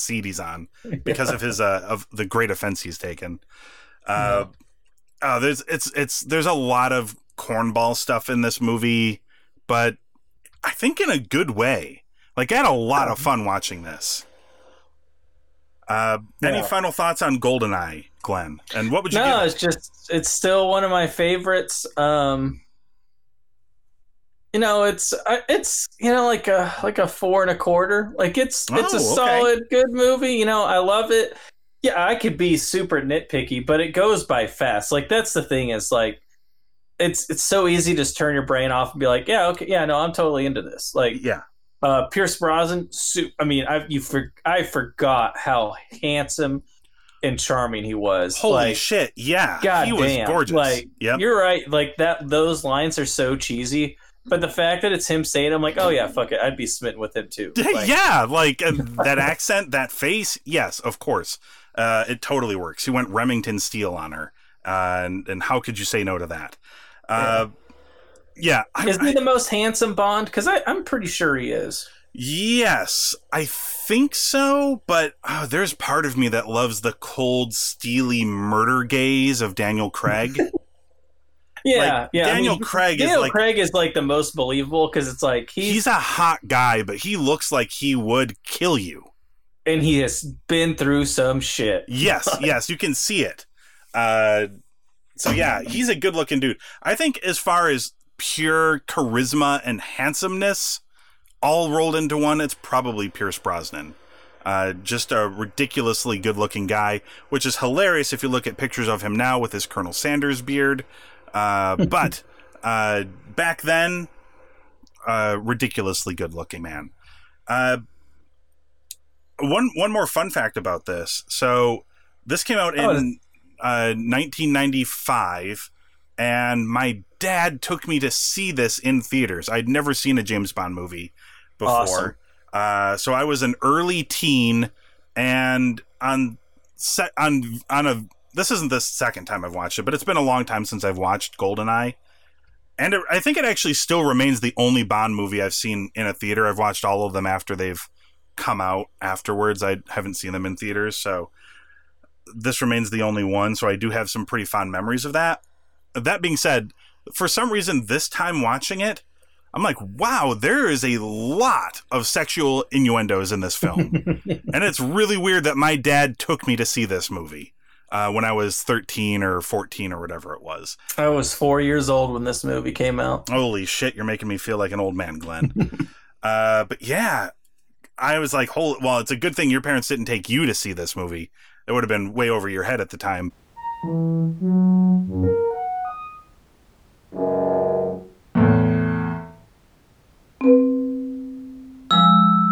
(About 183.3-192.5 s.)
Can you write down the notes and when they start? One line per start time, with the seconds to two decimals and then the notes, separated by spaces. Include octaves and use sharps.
183.56 A#5
183.83 E3
184.40 F#3
185.07 F#2
185.23 A#4
185.51 F#5
185.85 D#6
187.14 C#2 F#2
188.35 E2 A2
190.41 C4 B4
191.91 F3 G#3 E6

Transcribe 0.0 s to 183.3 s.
seat he's on, because of his uh of the great offense he's taken. Uh, uh, there's it's it's there's a lot of cornball stuff in this movie, but I think in a good way. Like I had a lot of fun watching this. Uh, any final thoughts on Goldeneye, Glenn? And what would you? No, give it? it's just it's still one of my favorites. Um, you know, it's it's you know like a like a four and a quarter. Like it's it's a Oh, okay. solid good movie. You know, I love it. Yeah, I could be super nitpicky, but it goes by fast. Like that's the thing is like it's it's so easy to just turn your brain off and be like, yeah, okay, yeah, no, I'm totally into this. Like yeah. Uh, Pierce Brosnan, su- I mean, I you for, I forgot how handsome and charming he was. Holy like, shit! Yeah, God he was damn. gorgeous. Like, yep. you're right. Like that, those lines are so cheesy. But the fact that it's him saying, "I'm like, oh yeah, fuck it, I'd be smitten with him too." Like, yeah, like uh, that accent, that face. Yes, of course, uh, it totally works. He went Remington Steele on her, uh, and and how could you say no to that? Uh, yeah, I, Is he the most handsome Bond? Because I'm pretty sure he is. yes, I think so. But uh, there's part of me that loves the cold, steely murder gaze of Daniel Craig. Yeah, Like, yeah. I Daniel mean, Craig is like- Craig is like the most believable because it's like he's, He's a hot guy, but he looks like he would kill you. and he has been through some shit. Yes, yes, you can see it. Uh, so yeah, he's a good-looking dude. I think as far as pure charisma and handsomeness, all rolled into one, it's probably Pierce Brosnan. Uh, just a ridiculously good-looking guy, which is hilarious if you look at pictures of him now with his Colonel Sanders beard. Uh, but uh, back then, uh, ridiculously good-looking man. Uh, one one more fun fact about this. So this came out Oh, in uh, 1995, and my dad took me to see this in theaters. I'd never seen a James Bond movie before, Awesome. uh, so I was an early teen, and on set on on a. This isn't the second time I've watched it, but it's been a long time since I've watched Goldeneye. And it, I think it actually still remains the only Bond movie I've seen in a theater. I've watched all of them after they've come out afterwards. I haven't seen them in theaters, so this remains the only one. So I do have some pretty fond memories of that. That being said, for some reason, this time watching it, I'm like, wow, there is a lot of sexual innuendos in this film. and it's really weird that my dad took me to see this movie uh, when I was 13 or 14 or whatever it was. I was four years old when this movie came out. Holy shit, you're making me feel like an old man, Glenn. uh, but yeah, I was like, "Holy!" Well, it's a good thing your parents didn't take you to see this movie. It would have been way over your head at the time.